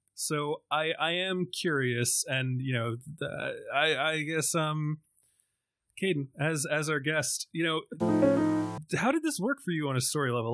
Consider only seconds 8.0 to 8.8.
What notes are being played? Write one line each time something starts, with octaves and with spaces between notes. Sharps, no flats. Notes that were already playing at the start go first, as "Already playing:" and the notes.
Already playing: A2 F3
D#4
C#4
D#4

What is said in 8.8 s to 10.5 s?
how did this work for you on a story level?